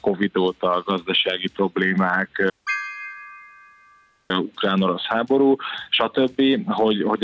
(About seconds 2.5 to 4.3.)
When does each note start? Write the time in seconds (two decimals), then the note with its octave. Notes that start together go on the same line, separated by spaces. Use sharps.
2.67 D6 G6 G#6 C7 D#7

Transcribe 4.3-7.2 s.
ukrán-orosz háború, stb., hogy, hogy